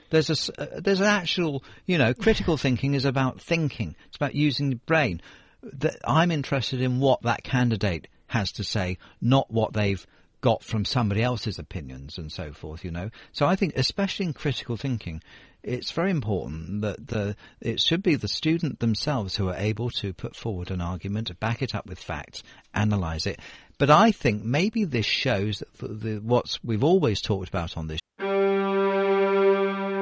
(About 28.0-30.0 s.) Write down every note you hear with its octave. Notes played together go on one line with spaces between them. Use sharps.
G3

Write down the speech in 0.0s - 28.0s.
there's a uh, there's an actual you know critical thinking is about thinking. It's about using the brain. That I'm interested in what that candidate has to say, not what they've got from somebody else's opinions and so forth. You know, so I think especially in critical thinking. It's very important that the it should be the student themselves who are able to put forward an argument, back it up with facts, analyze it. But I think maybe this shows the, the, what's we've always talked about on this